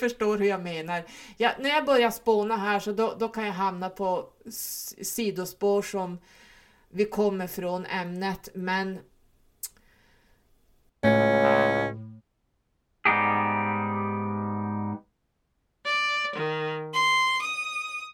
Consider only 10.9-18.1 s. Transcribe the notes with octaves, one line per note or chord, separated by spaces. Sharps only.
C#2 A2 C#4
G#2 G3 B3 D#4 G4 G#4
D5
D#3
C6
D#6